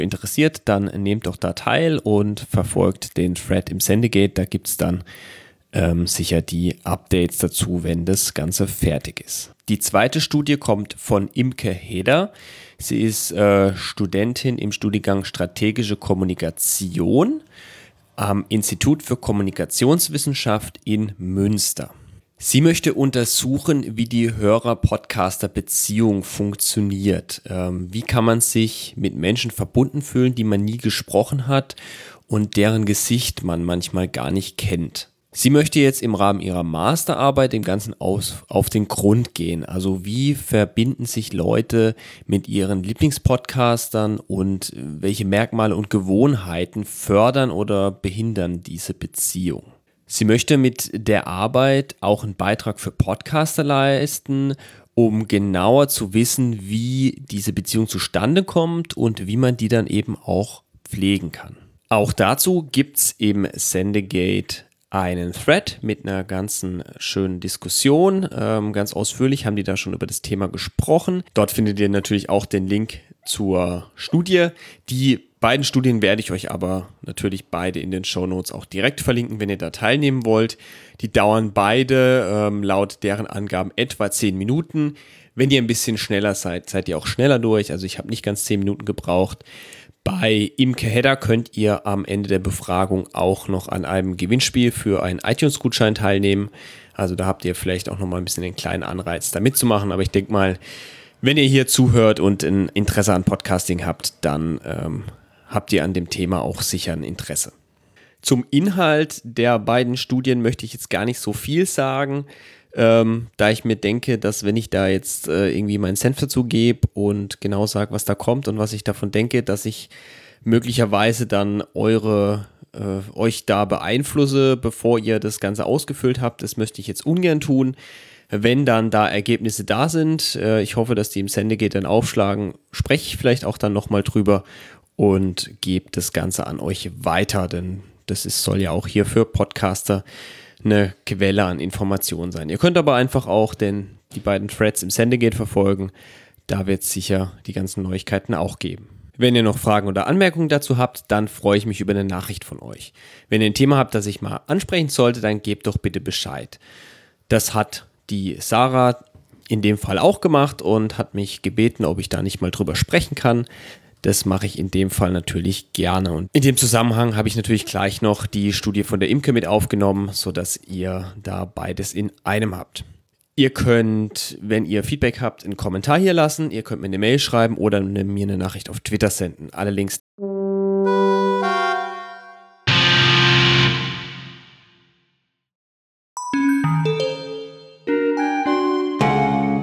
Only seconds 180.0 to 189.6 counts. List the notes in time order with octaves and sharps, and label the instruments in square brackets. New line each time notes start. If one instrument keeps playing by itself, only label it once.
[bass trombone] G3
[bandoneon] B4
F#4 F5 G5
[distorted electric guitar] C2 F3
[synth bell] B5
C#4
G6
D#3
A4
C5
[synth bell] D4 F#4 [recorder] A#4
[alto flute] D4 [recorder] G5 [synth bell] G#5 F#6 G#6
[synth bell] D4 D5 [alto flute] F#4 [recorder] C6
[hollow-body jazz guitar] C#2 [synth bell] G#4 A4 [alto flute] F5 [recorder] F#5